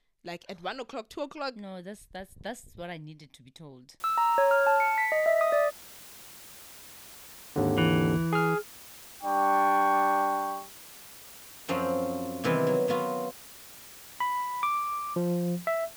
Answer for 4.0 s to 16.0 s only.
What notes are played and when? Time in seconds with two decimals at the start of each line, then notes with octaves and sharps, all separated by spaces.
4.04 E6
4.18 A#5
4.38 C#5
4.51 F6
4.67 A5
4.80 C#7
4.98 B6
5.12 D#5
5.26 E5
5.41 D#6
5.52 D5
7.56 G#1 D#2 D3
7.78 E3
8.33 G#4 F6
9.22 G3 D4 G5 C#6
11.68 F#2 F3 C4 C#4 F#5
12.44 C3 D#3 E3 G3 B3
12.67 F#3
12.88 F#3 B3 F4 F#4
14.20 B5
14.63 D6
15.16 F3
15.67 E5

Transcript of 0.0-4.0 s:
Like at one o'clock, two o'clock. No, that's that's that's what I needed to be told.